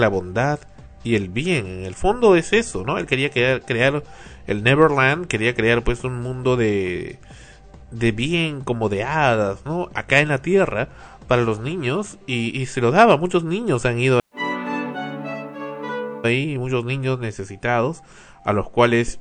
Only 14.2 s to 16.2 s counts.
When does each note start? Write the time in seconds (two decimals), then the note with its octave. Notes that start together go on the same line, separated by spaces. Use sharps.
14.36 D3 F#3 B3 D4 B5
14.66 A5
14.95 D3 A3 C#4 F#5
15.25 E5
15.55 D3 A3 D4 C#5
15.83 B4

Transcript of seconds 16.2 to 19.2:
ahí, muchos niños necesitados a los cuales